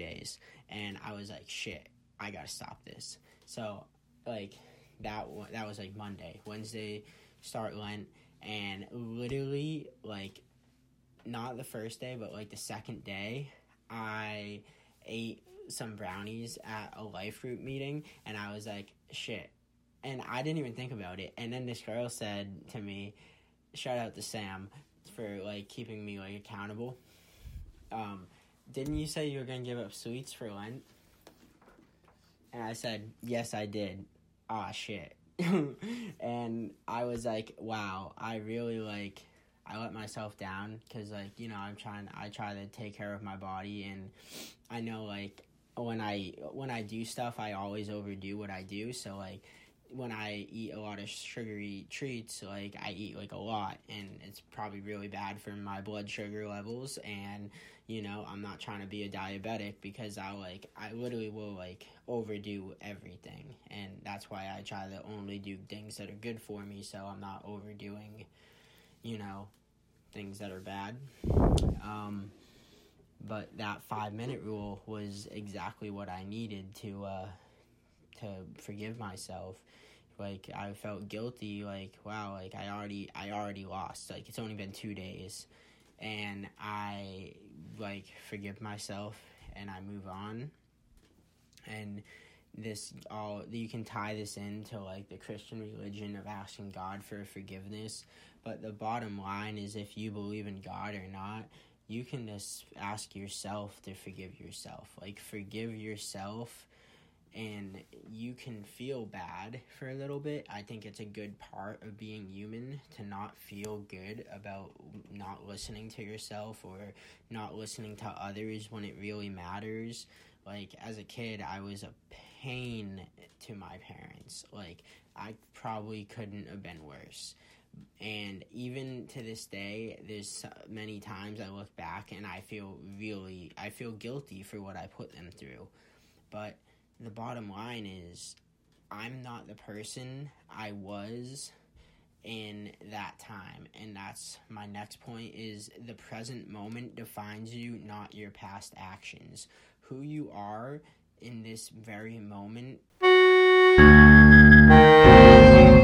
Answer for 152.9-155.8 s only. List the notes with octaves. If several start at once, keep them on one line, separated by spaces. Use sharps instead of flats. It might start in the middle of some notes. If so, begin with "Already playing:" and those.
F#4
D2 G#6
D#3 G5
G#1 D2 B2 C5
F#3